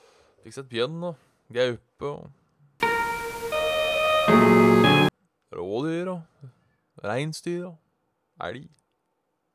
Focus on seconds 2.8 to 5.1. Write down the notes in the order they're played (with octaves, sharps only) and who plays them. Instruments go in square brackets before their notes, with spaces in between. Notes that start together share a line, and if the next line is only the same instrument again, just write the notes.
[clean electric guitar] A#4
[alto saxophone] D#5
[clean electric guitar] A#2 F#3 A3 [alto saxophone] G#4
[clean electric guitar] D3 F#3 C4 [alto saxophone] G#5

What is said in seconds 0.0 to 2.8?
Fikk sett bjørn og gaupe og